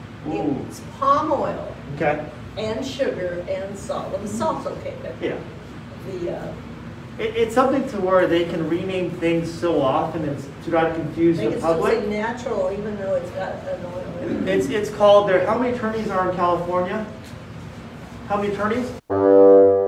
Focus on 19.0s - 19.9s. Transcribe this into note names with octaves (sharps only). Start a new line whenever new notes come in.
G2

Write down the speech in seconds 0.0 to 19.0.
Ooh. it's palm oil Okay. and sugar and salt. Well, the salt's okay, but Yeah. the, uh, It, it's something to where they can rename things so often and to not confuse the can still say natural even though it's got an it. It's it's called there. How many attorneys are in California? How many attorneys?